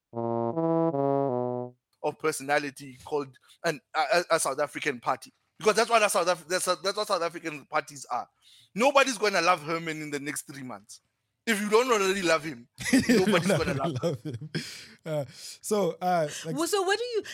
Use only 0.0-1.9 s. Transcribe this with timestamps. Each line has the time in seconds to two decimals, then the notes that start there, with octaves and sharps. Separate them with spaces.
0.14 A#2
0.53 E3
0.91 C#3
1.29 B2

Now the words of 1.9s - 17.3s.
of personality called an a, a South African party because that's what South Af- that's, that's what South African parties are. Nobody's going to love Herman in the next three months. If you don't already love him, nobody's going to love, love, him. Uh, so, uh, like, well, so what do you?